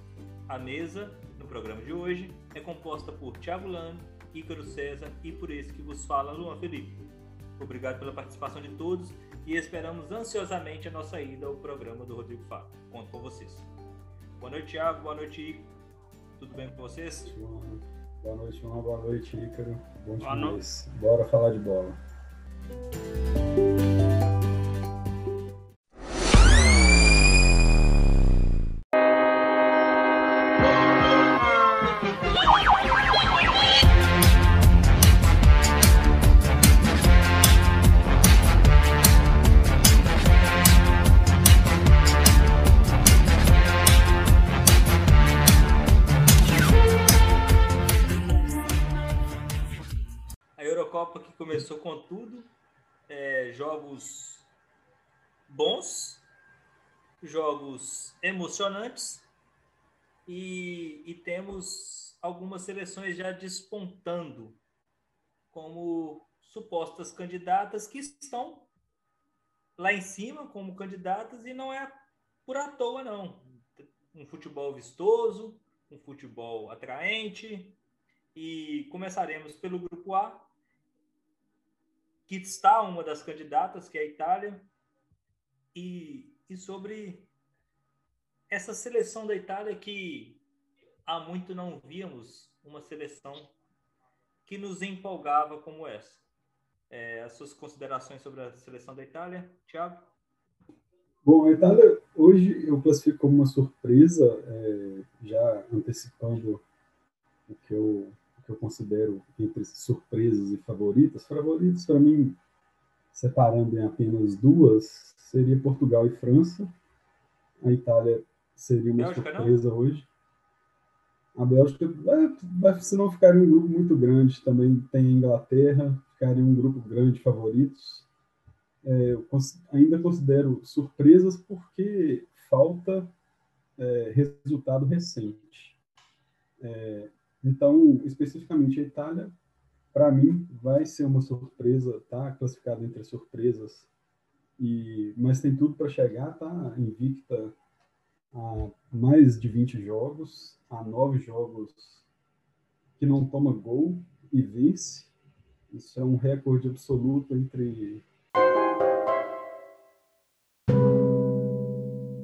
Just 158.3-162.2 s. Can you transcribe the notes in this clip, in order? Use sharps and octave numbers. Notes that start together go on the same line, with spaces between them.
D#4 F#4 C5 F#5 C6
E4 G4 G#5 C6
G4 C5 C#5 D#5 F5
C#5 E5 C6
C3 G3 G#3 B4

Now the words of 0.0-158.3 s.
A mesa, no programa de hoje, é composta por Thiago Lano, Ícaro César e por esse que vos fala, Luan Felipe. Obrigado pela participação de todos e esperamos ansiosamente a nossa ida ao programa do Rodrigo Fábio. Conto com vocês. Boa noite, Thiago. Boa noite, Ícaro. Tudo bem com vocês? Boa noite, Luan. Boa noite, Ícaro. Bom demais. Bora falar de bola. Começou com tudo, é, jogos bons, jogos emocionantes e, e temos algumas seleções já despontando como supostas candidatas que estão lá em cima como candidatas e não é por à toa não. Um futebol vistoso, um futebol atraente e começaremos pelo grupo A, que está uma das candidatas, que é a Itália, e, e sobre essa seleção da Itália que há muito não víamos uma seleção que nos empolgava como essa. É, as suas considerações sobre a seleção da Itália, Thiago? Bom, a Itália hoje eu classifico como uma surpresa, é, já antecipando o que eu eu considero entre surpresas e favoritas. Favoritas, para mim, separando em apenas duas, seria Portugal e França. A Itália seria uma Bélgica, surpresa não? hoje. A Bélgica, vai, se não ficaria um grupo muito grande, também tem a Inglaterra, ficaria um grupo grande de favoritos. É, eu ainda considero surpresas porque falta é, resultado recente. É, então, especificamente a Itália, para mim, vai ser uma surpresa, tá classificada entre as surpresas, e, mas tem tudo para chegar, tá invicta a mais de 20 jogos, a nove jogos que não toma gol e vence. Isso é um recorde absoluto entre